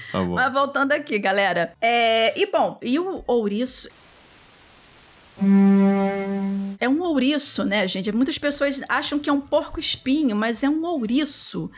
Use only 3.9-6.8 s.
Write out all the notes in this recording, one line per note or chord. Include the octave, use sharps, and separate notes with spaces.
G3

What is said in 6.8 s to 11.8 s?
É um ouriço, né, gente? Muitas pessoas acham que é um porco espinho, mas é um ouriço.